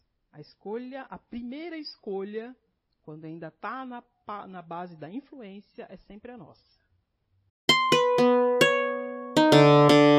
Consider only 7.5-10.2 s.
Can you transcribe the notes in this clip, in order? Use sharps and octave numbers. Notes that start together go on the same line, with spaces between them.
C6
B4
B3
C#5
D#4
D3
D3